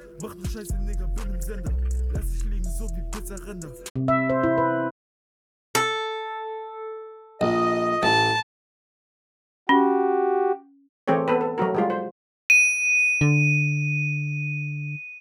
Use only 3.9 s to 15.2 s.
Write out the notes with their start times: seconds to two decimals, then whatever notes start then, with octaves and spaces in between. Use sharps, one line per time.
3.96 C3
4.08 E5
4.30 C5
4.44 E4
4.58 B4
5.75 A4
7.41 A#1 D#5
8.03 A1 A5
9.69 C#4 F#4 G4
11.08 E3 A3 C4 G4 G#4 C#5
11.28 B3 A4 B4
11.41 A4
11.58 F#3 A3 F#4 A#4
11.75 G3 G#3 F4
11.90 C5
12.50 D#7
13.21 D3